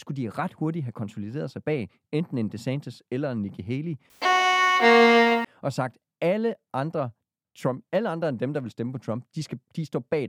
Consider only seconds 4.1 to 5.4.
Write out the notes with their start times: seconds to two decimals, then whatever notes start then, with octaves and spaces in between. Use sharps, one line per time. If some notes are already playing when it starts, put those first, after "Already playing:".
4.22 F#4
4.81 A#3